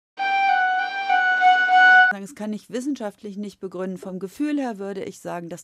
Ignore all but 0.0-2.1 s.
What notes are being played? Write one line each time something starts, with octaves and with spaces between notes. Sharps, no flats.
G5
F#5
G5
F#5
F#5
F#5